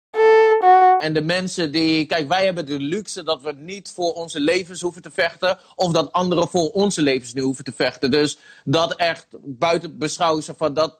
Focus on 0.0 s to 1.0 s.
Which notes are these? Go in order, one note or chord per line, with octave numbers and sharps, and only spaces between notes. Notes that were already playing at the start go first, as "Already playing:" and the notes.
A4
F#4